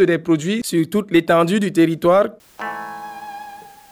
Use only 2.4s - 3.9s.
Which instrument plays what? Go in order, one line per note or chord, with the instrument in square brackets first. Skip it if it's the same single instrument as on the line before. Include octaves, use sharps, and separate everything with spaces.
[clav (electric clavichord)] G#2 E3 A3 [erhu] G#5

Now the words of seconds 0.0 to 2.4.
des produits sur toute l'étendue du territoire